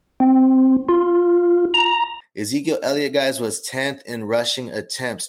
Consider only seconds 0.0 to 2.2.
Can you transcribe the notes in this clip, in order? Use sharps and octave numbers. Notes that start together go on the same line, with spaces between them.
C4
F4
A#5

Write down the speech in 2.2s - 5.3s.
Ezekiel Elliott, guys, was 10th in rushing attempts,